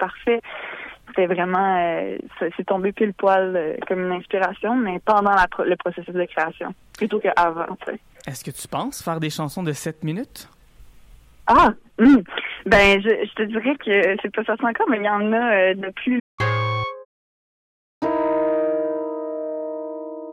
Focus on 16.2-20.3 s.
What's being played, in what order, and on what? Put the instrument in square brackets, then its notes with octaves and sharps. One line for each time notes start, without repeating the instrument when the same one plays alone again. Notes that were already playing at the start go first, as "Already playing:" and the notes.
[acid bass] A2 [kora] G#4 C5 C#5 [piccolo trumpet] C#6
[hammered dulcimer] D#4 E4 A#4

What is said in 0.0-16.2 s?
parfait c'était vraiment, euh, c'est tombé pile poil euh, comme une inspiration, mais pendant la pro- le processus de création, plutôt qu'avant. Est-ce que tu penses faire des chansons de 7 minutes? Ah, hum. ben je, je te dirais que c'est pas sorti encore, mais il y en a euh, de plus